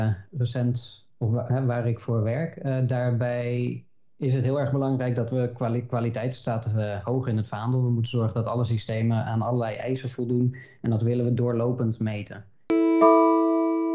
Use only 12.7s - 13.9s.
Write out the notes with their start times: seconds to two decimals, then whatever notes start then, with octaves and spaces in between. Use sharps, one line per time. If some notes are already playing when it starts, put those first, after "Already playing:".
Already playing: E4 A4
13.01 A4 E5 B5 D6